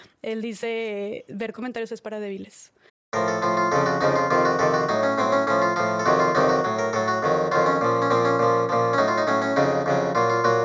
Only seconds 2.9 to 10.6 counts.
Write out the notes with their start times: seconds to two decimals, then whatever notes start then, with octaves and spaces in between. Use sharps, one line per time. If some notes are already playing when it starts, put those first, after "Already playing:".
3.13 A2 F3 A#4
3.28 A4
3.42 A2 F3 F4
3.57 F4
3.72 F2 C#3 F3 A4
3.86 F#4
4.01 F2 C#3 F3 D#4
4.16 F4
4.30 F2 C3 D#3 F4
4.45 F#4
4.59 F2 C3 D#3 A4
4.74 F#4
4.89 A2 F#3 D#4
5.03 C#4
5.18 A2 F#3 C4
5.32 C#4
5.47 A2 F3 C#4
5.62 F4
5.76 A2 F3 F4
5.99 A4
6.06 F2 C3 D#3 F#3 F#4
6.20 F4
6.35 F2 C3 D#3 F#3 D#4
6.49 F#4
6.64 A2 F#3
6.79 A#4
6.93 A2 F#3 A4
7.08 F#4
7.23 F2 D#3 F#3
7.52 F2 D#3 F#3 F4
7.66 C#4
7.81 A#2 F3
8.02 C#4
8.10 A#2 F3 C4
8.25 C#4
8.39 A#2 F3
8.69 A#2 F3
8.93 C#4
8.98 A2 F#3 D#4
9.08 F4
9.18 D#4
9.27 A2 F#3 C#4
9.42 C#4
9.56 F2 C#3 F#3 D#4
9.86 F2 C#3 F#3
10.15 A#2 F#3 F4
10.30 F4
10.44 A#2 F#3 F#4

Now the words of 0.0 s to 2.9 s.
Él dice, ver comentarios es para débiles.